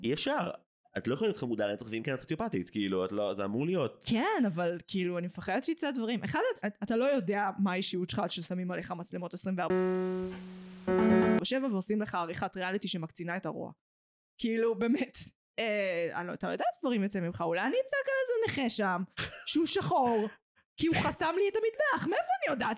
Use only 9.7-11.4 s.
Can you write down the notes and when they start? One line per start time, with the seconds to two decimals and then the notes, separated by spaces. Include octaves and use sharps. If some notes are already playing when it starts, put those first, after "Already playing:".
Already playing: F#3
10.88 F#3
10.98 A3
11.10 F#3
11.22 A3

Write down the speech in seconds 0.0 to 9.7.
אי אפשר. את לא יכולה להיות חמודה לרצח ואם כן את סוציופטית כאילו את לא זה אמור להיות. כן, אבל כאילו, אני מפחדת שיצא דברים. אחד, אתה- אתה לא יודע מה האישיות שלך עד ששמים עליך מצלמות 24/7